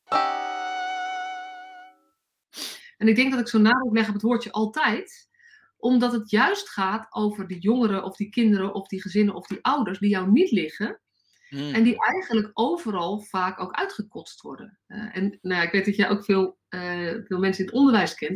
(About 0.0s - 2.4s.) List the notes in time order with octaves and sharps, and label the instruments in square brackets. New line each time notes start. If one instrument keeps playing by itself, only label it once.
[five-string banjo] C#4 D#4 G4 [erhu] F#5 [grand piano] E6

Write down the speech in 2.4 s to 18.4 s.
En ik denk dat ik zo nadruk leg op het woordje altijd omdat het juist gaat over die jongeren of die kinderen of die gezinnen of die ouders die jou niet liggen. Hmm. En die eigenlijk overal vaak ook uitgekotst worden. Uh, en nou ja, ik weet dat jij ook veel, uh, veel mensen in het onderwijs kent.